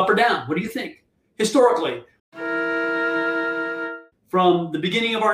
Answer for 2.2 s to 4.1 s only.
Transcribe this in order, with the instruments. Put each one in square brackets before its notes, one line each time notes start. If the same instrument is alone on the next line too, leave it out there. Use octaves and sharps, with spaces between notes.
[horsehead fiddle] E4 A#4